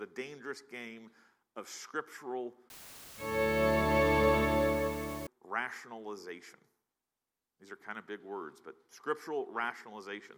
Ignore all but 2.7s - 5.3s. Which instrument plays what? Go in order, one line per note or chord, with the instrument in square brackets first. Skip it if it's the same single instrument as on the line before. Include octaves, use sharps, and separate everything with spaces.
[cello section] D2 D4 E4 A4 C#5